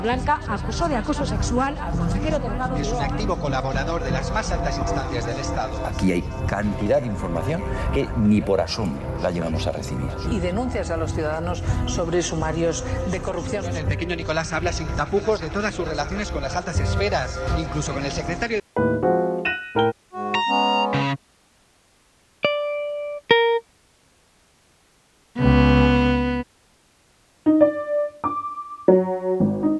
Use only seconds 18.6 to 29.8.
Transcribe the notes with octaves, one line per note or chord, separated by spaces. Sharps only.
D#2 A2 B4
F3 G#3 C4 F#4
F#6 A#6 D#7 E7 F#7
A2 A#4 G5 G7
G#2 F#4
A#5
G#3 B3 C#4
C#3
D5
A#4
C#2 B3
D#4
D5
D6
F#3
G#1
D#4